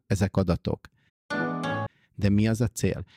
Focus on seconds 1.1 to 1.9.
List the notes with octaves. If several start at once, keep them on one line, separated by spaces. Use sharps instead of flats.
E3 G#3 B3 D4 E4
A2 C#4